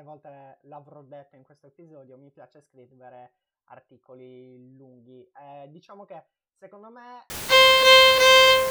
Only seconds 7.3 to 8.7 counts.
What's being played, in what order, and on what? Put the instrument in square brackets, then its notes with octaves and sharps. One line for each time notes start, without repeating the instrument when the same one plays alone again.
[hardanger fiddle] C5
C5
C5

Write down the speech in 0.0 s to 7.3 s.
volte l'avrò detto in questo episodio, mi piace scrivere articoli lunghi. Eh, diciamo che secondo me